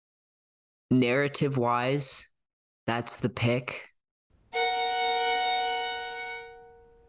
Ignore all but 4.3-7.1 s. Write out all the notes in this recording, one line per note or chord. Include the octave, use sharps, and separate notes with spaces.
A#4 F#5